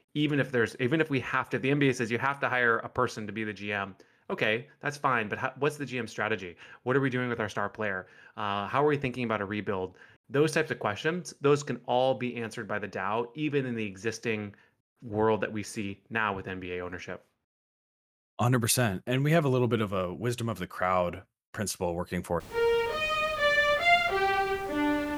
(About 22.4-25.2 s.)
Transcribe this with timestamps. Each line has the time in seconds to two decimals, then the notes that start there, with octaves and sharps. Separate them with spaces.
22.53 A#4
22.92 D#5
23.40 D5
23.81 F5
24.11 G4
24.68 D4